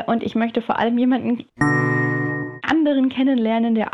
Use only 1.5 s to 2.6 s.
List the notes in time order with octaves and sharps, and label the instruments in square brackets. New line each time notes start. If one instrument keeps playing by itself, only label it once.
[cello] B2 [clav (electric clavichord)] D3 [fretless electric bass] D4 [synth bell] A#6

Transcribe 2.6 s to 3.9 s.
anderen kennenlernen, der